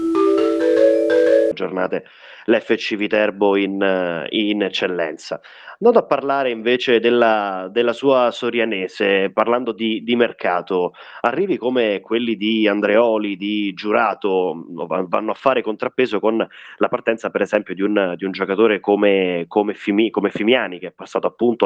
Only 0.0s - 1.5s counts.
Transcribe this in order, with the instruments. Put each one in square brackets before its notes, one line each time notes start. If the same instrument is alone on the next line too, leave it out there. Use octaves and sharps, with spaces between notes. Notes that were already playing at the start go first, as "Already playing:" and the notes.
Already playing: [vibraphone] E4
[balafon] G4
[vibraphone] D5
[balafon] A4
[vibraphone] A4 [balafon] B4
[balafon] C#5
[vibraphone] D5
[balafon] B4
[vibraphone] A4 [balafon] C#5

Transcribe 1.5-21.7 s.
giornate l'FC Viterbo in, eh, in eccellenza. Andando a parlare invece della, della sua Sorianese, parlando di, di, mercato, arrivi come quelli di Andreoli, di Giurato, vanno a fare contrappeso con la partenza per esempio di un, di un giocatore come, come, Fimi, come, Fimiani che è passato appunto